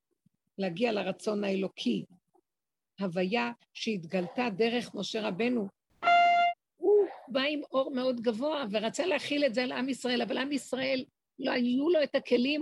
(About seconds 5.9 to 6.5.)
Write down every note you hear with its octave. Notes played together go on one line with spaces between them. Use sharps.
F5